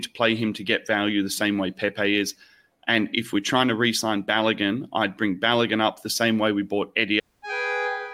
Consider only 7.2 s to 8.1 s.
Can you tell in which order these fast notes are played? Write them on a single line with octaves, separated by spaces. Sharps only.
G#5 G#4 G5 B4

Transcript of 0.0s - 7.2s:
to play him to get value the same way Pepe is. And if we're trying to re-sign Balogun, I'd bring Balogun up the same way we bought Eddie